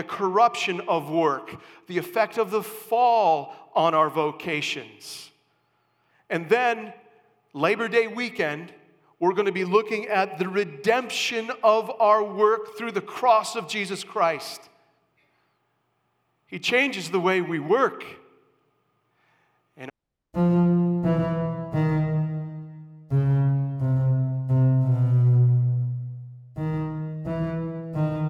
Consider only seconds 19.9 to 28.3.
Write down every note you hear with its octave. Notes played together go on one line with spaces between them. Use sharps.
F3
E3
D#3
C#3
C3
C3
B2
D#3
E3
D#3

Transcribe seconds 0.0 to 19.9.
the corruption of work, the effect of the fall on our vocations. And then, Labor Day weekend, we're going to be looking at the redemption of our work through the cross of Jesus Christ. He changes the way we work. And